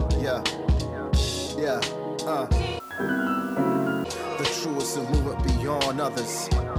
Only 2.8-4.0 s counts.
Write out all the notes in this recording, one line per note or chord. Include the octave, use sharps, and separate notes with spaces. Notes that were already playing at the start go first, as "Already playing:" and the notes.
Already playing: E6
G#6
C3 D#3 G3 B3 E4 G6
F#6
F6
E6
C#3 F#3 A3 C4 E4
F6